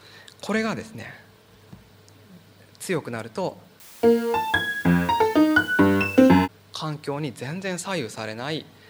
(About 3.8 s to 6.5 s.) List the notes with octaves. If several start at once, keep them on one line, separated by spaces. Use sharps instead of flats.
A#3
A5
G#6
F2
A#5
A4
D#4
F#6
G2
E7
C4
F#2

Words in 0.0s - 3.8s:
これがですね強くなると